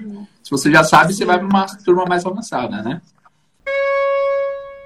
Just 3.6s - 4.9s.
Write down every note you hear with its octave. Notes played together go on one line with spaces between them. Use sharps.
C#5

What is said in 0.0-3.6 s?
Uhum. Se você já sabe, você vai para uma turma mais avançada, né?